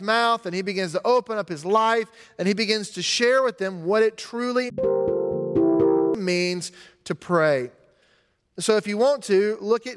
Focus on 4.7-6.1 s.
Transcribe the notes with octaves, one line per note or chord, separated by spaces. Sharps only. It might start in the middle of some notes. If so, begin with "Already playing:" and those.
Already playing: D3 G3 A#3
C5
G4 A#4
F4 A4
D3 F3 A#3
E4 G4
G4 A#4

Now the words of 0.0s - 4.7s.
mouth and he begins to open up his life and he begins to share with them what it truly